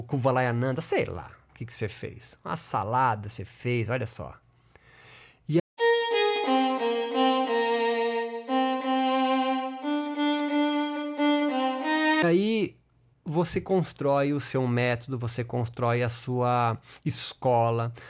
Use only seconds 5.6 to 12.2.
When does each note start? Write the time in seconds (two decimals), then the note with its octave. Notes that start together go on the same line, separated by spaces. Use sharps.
5.79 A#4
6.13 G#4
6.46 C4
6.79 A#3
7.13 C4
7.47 A#3
8.49 C4
8.82 C4
9.82 D4
10.16 D4
10.50 D4
11.18 D4
11.51 C4
11.84 D#4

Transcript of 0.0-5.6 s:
Kuvalayananda, sei lá que, que você fez? Uma salada você fez, olha só. E